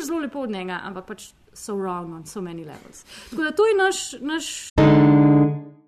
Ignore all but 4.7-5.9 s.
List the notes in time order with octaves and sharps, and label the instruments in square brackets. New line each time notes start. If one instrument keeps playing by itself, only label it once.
[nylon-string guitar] D3 G#3 D4 D#4 A4